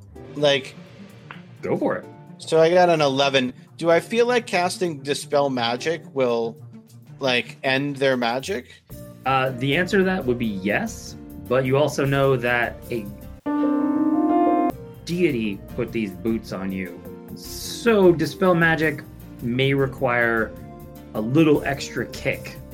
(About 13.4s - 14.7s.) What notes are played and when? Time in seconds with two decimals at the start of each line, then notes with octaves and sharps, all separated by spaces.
13.46 D4
13.63 C4
13.80 D#4
13.96 D#4
14.13 F4
14.29 F4
14.47 C4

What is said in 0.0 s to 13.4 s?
Like, Go for it. so I got an eleven. Do I feel like casting dispel magic will, like, end their magic? Uh, the answer to that would be yes, but you also know that a